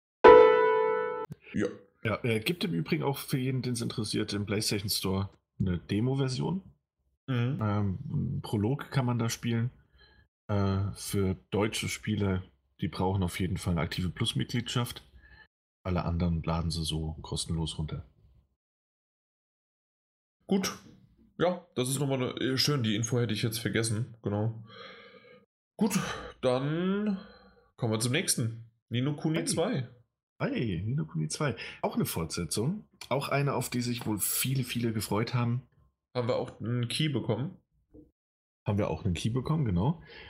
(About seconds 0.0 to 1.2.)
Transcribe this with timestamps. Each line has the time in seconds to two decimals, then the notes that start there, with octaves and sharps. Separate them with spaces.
0.24 A4 B4